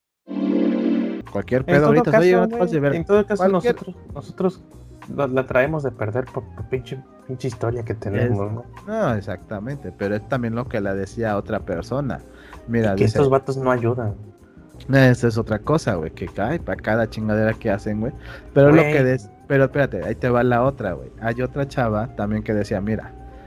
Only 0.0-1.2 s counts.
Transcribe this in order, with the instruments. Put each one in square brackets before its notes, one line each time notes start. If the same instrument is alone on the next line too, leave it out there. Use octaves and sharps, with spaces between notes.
[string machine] G3 A#3 C#4 D4 E4 C5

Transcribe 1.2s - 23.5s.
Cualquier pedo ahorita. Caso, oye, ver. En todo caso, nosotros, nosotros la, traemos de perder por, pinche, pinche, historia que tenemos, ¿no? No, exactamente. Pero es también lo que le decía otra persona. Mira, que estos vatos no ayudan. Esa es otra cosa, güey, que cae para cada chingadera que hacen, güey. Pero lo que des, pero espérate, ahí te va la otra, güey. Hay otra chava también que decía, mira,